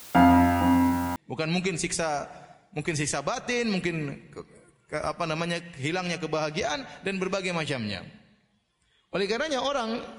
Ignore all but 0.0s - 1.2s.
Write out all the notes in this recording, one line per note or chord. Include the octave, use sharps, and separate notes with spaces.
F2 F5
F2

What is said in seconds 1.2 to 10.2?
Bukan mungkin siksa mungkin siksa batin, mungkin ke, ke, apa namanya hilangnya kebahagiaan dan berbagai macamnya. Oleh karenanya orang